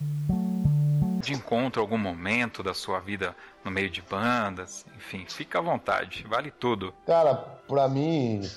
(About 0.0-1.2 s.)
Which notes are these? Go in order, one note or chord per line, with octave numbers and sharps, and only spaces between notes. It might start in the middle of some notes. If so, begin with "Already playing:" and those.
Already playing: D3
F#3 A3
D3
F#3 A3